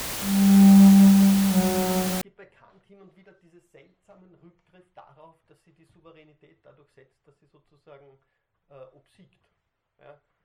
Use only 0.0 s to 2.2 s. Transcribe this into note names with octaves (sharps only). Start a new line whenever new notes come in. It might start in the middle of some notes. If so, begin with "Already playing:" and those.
G3
F#3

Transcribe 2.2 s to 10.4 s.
gibt bei Kant hin und wieder diesen seltsamen Rückgriff darauf, dass sie die Souveränität dadurch setzt, dass sie sozusagen äh, obsiegt. Ja?